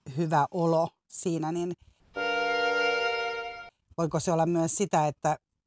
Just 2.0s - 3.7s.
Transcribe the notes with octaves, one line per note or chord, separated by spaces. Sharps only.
G2 A#4 F5 F6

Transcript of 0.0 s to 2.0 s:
hyvä olo siinä, niin